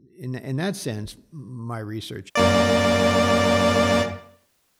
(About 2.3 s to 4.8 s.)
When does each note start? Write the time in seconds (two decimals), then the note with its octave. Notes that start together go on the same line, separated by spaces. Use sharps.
2.35 F#2 A#3 D5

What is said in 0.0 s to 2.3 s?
in in that sense, my research